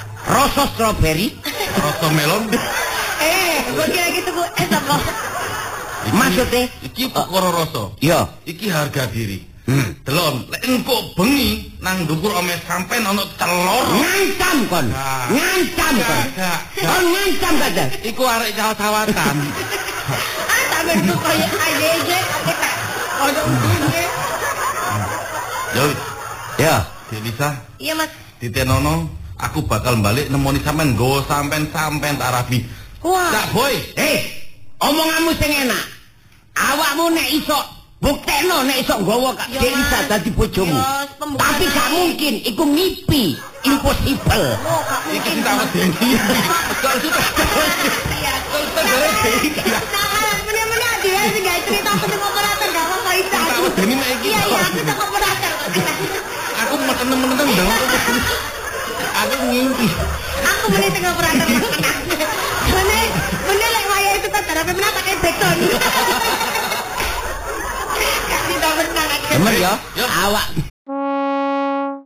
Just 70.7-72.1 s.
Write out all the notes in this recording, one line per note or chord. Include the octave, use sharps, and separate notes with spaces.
C#4